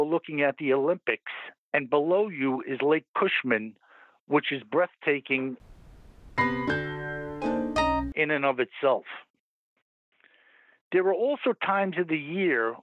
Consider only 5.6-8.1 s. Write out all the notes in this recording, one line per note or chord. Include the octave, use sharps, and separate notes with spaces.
C3 B3 B5 A#6 C7
D3 F#4 A4 G6
A#3 D4 D#4 A4 C5 G#5
B1 C#4 D#5 A#5